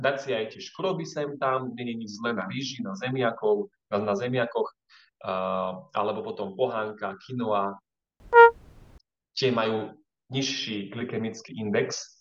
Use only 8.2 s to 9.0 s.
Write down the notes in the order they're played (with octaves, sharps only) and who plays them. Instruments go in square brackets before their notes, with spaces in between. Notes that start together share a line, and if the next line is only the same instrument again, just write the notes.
[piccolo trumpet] A#4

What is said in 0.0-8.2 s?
Dať si aj tie škroby sem tam, je nič zlé na rýži, na zemiakov, na, na zemiakoch, alebo potom pohánka, kinoa,